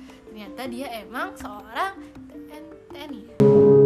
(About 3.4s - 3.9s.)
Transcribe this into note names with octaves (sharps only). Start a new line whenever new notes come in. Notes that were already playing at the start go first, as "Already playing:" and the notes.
Already playing: C#3 G#3
C#3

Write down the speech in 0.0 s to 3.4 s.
ternyata dia emang seorang TN, TNI ya?